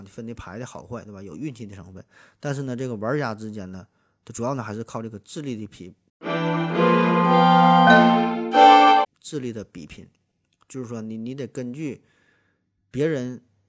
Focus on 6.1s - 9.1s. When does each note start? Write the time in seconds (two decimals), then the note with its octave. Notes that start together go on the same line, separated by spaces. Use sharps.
6.24 E3 D4 G5
6.72 F3 G#3 A#3 F4 B4
7.27 B3 F5 G5
7.87 A#3 F4 A4 D#5
8.54 D4 A4 B4 C5 D5 G5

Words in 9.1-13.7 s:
智力的比拼，就是说你你得根据别人